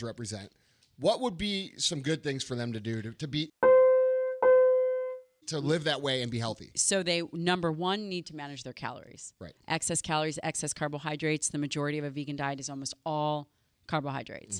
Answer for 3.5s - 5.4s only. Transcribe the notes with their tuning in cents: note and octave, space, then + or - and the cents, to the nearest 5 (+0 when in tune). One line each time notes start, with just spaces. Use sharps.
C5 -25
C5 -40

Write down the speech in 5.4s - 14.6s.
to live that way and be healthy? So they number one need to manage their calories. Right. Excess calories, excess carbohydrates. The majority of a vegan diet is almost all carbohydrates.